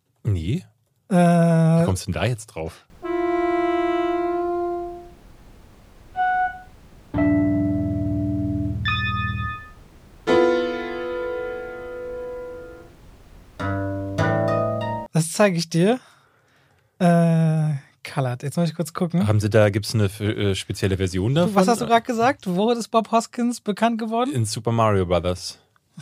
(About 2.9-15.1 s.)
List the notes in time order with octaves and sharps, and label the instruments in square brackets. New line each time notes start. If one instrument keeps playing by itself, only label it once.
[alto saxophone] E4 [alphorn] F4
[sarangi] F#5
[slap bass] D#1 G2 F3 [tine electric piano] D4 E5
[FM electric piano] D#6 A6
[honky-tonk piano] B3 E4 F4 A4
[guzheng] G2
A2 E3 G3 D4 G4
D#5
A#5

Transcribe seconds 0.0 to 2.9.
Nee, wie Äh, kommst du denn da jetzt drauf?